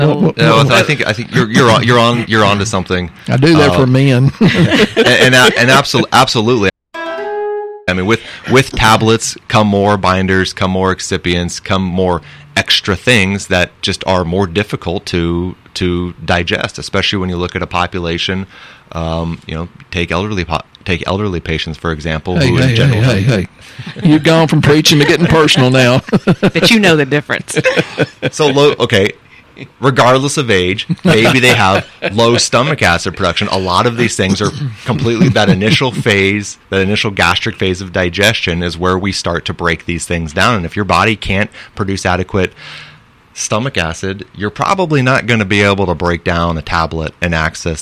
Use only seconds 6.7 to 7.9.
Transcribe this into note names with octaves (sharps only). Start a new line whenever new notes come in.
E4
G4
G#4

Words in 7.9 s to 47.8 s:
I mean, with with tablets come more binders, come more excipients, come more extra things that just are more difficult to to digest, especially when you look at a population. Um, you know, take elderly po- take elderly patients for example, hey, who hey, in general. hey, hey, hey. You've gone from preaching to getting personal now. but you know the difference. So low. Okay. Regardless of age, maybe they have low stomach acid production. A lot of these things are completely that initial phase, that initial gastric phase of digestion is where we start to break these things down. And if your body can't produce adequate stomach acid, you're probably not going to be able to break down a tablet and access